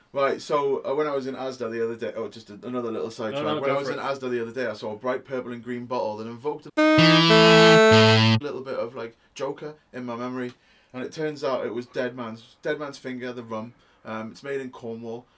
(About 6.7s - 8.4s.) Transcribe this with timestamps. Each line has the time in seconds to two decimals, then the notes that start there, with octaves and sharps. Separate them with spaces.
6.78 D#4
6.98 E3
7.30 A3
7.92 A2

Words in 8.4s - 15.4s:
little bit of like Joker in my memory, and it turns out it was Dead Man's Dead Man's Finger, the rum. Um, it's made in Cornwall.